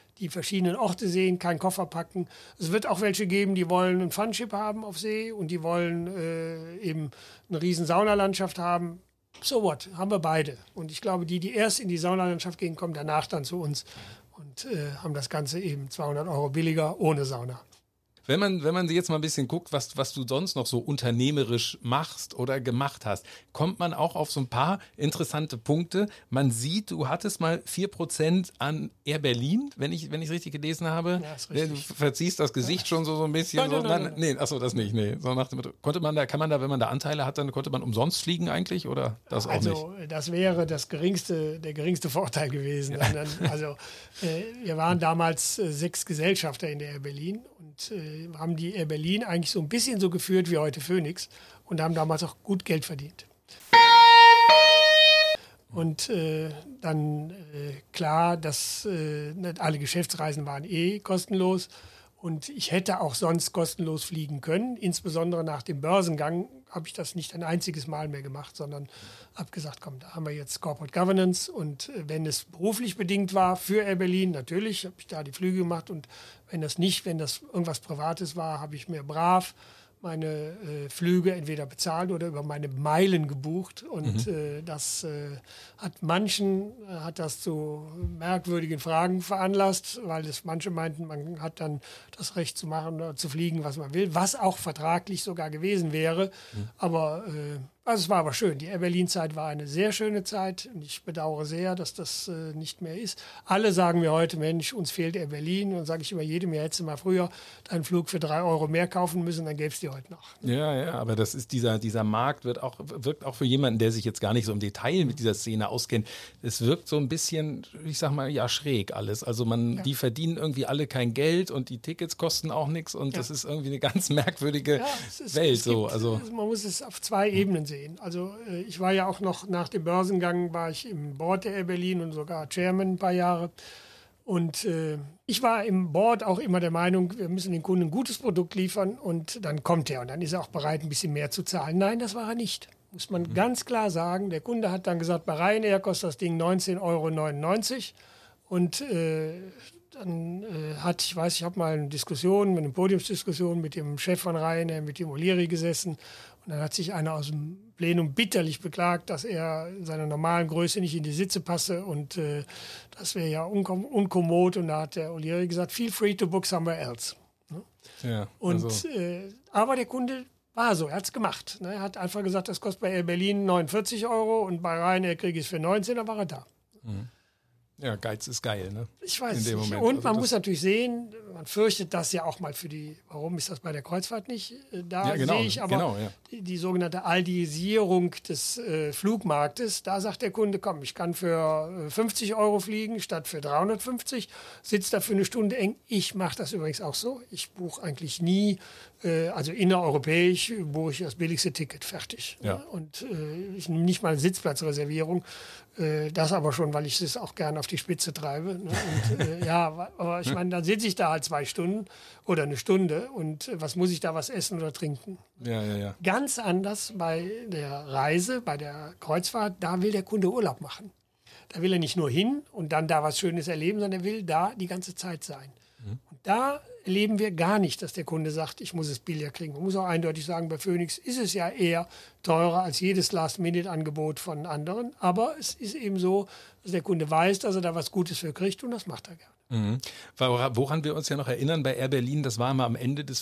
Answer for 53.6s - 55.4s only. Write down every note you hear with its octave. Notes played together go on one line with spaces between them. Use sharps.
A#4
D#5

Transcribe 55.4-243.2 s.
Und äh, dann äh, klar, dass äh, alle Geschäftsreisen waren eh kostenlos und ich hätte auch sonst kostenlos fliegen können. Insbesondere nach dem Börsengang habe ich das nicht ein einziges Mal mehr gemacht, sondern habe gesagt, komm, da haben wir jetzt Corporate Governance. Und äh, wenn es beruflich bedingt war für Air Berlin, natürlich habe ich da die Flüge gemacht. Und wenn das nicht, wenn das irgendwas Privates war, habe ich mir brav meine äh, Flüge entweder bezahlt oder über meine Meilen gebucht und mhm. äh, das äh, hat manchen äh, hat das zu merkwürdigen Fragen veranlasst, weil es manche meinten, man hat dann das Recht zu machen oder zu fliegen, was man will, was auch vertraglich sogar gewesen wäre, mhm. aber äh, Also es war aber schön. Die Air Berlin-Zeit war eine sehr schöne Zeit und ich bedauere sehr, dass das äh, nicht mehr ist. Alle sagen mir heute, Mensch, uns fehlt Air Berlin. Und sage ich immer jedem, ja, hättest du mal früher deinen Flug für drei Euro mehr kaufen müssen, dann gäbe es die heute noch. Ja, ja, aber das ist dieser, dieser Markt wird auch, wirkt auch für jemanden, der sich jetzt gar nicht so im Detail mit dieser Szene auskennt. Es wirkt so ein bisschen, ich sag mal, ja, schräg alles. Also man, ja. die verdienen irgendwie alle kein Geld und die Tickets kosten auch nichts und ja. das ist irgendwie eine ganz merkwürdige ist, Welt. so, gibt, also man muss es auf zwei Ebenen sehen sehen. Also äh, ich war ja auch noch nach dem Börsengang, war ich im Board der Air Berlin und sogar Chairman ein paar Jahre. Und äh, ich war im Board auch immer der Meinung, wir müssen den Kunden ein gutes Produkt liefern und dann kommt er und dann ist er auch bereit, ein bisschen mehr zu zahlen. Nein, das war er nicht. Muss man mhm. ganz klar sagen. Der Kunde hat dann gesagt, bei Ryanair kostet das Ding 19,99 Euro. Und äh, dann äh, hat, ich weiß, ich habe mal eine Diskussion, eine Podiumsdiskussion mit dem Chef von Ryanair, mit dem O'Leary gesessen. Und dann hat sich einer aus dem Plenum bitterlich beklagt, dass er in seiner normalen Größe nicht in die Sitze passe und äh, das wäre ja unkom unkommod. Und da hat der O'Leary gesagt, feel free to book somewhere else. Ne? Ja, und, also. äh, aber der Kunde war so, er hat's gemacht. Ne? Er hat einfach gesagt, das kostet bei Air Berlin 49 Euro und bei Ryanair kriege ich es für 19, dann war er da. Mhm. Ja, Geiz ist geil, ne? Ich weiß nicht. Moment. Und also man muss natürlich sehen, man fürchtet das ja auch mal für die, warum ist das bei der Kreuzfahrt nicht? Äh, da ja, genau, sehe ich aber genau, ja. die, die, sogenannte Aldisierung des äh, Flugmarktes. Da sagt der Kunde, komm, ich kann für 50 äh, Euro fliegen statt für 350, sitzt da für eine Stunde eng. Ich mache das übrigens auch so. Ich buche eigentlich nie, also innereuropäisch buche ich das billigste Ticket, fertig. Ja. Und äh, ich nehme nicht mal Sitzplatzreservierung. Äh, das aber schon, weil ich es auch gerne auf die Spitze treibe. Ne? Und, äh, ja, aber ich meine, dann sitze ich da halt zwei Stunden oder eine Stunde und äh, was muss ich da was essen oder trinken? Ja, ja, ja. Ganz anders bei der Reise, bei der Kreuzfahrt, da will der Kunde Urlaub machen. Da will er nicht nur hin und dann da was Schönes erleben, sondern er will da die ganze Zeit sein. Mhm. Und da erleben wir gar nicht, dass der Kunde sagt, ich muss es billiger kriegen. Man muss auch eindeutig sagen, bei Phoenix ist es ja eher teurer als jedes Last-Minute-Angebot von anderen. Aber es ist eben so, dass der Kunde weiß, dass er da was Gutes für kriegt und das macht er gerne. Mhm. Woran wir uns ja noch erinnern bei Air Berlin, das war mal am Ende des